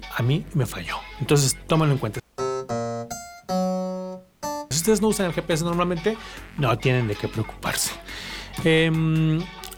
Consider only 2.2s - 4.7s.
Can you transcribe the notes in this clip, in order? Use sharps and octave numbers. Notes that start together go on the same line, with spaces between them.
C3
A#2
F5
F#3
D4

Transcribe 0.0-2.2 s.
a mí me falló. Entonces, tómalo en cuenta.